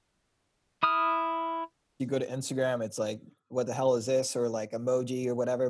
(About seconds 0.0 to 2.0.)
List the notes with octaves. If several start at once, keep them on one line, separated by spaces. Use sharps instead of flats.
E4 D#6 F6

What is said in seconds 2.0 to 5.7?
You go to Instagram, it's like, what the hell is this? Or like emoji or whatever.